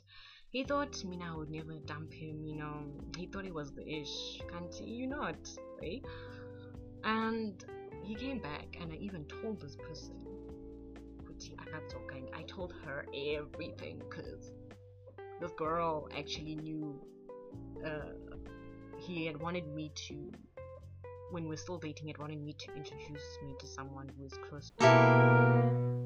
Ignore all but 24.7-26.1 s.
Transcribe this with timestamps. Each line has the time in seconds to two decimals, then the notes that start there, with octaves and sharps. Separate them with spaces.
24.80 B2 A#3 E4 G4 A4 A#4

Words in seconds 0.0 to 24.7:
he thought Mina would never dump him, you know. He thought he was the ish. Can't you not? Right? And he came back and I even told this person, Kuti Akatsoka, I told her everything because this girl actually knew uh, he had wanted me to when we're still dating, it wanted me to introduce me to someone who is close